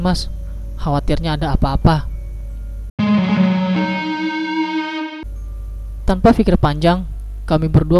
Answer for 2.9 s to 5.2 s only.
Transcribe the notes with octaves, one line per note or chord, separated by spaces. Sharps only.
G#3
F#3
G#3
F#3
D#4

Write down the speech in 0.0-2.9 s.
Mas. Khawatirnya ada apa-apa.